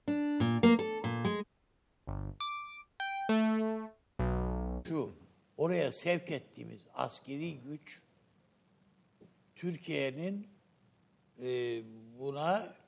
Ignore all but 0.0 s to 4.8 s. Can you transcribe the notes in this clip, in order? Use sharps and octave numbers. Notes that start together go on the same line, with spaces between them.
D4
A#2
A#3
A4
A#2
G#3
G1
D6
G5
A3
B1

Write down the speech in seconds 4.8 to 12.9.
Şu, oraya sevk ettiğimiz askeri güç Türkiye'nin e, buna